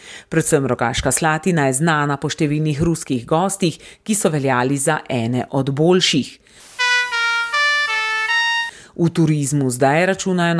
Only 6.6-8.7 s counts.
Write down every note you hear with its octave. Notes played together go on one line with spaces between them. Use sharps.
B4
A#4
D5
A4
A#5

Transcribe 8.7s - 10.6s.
V turizmu zdaj računajo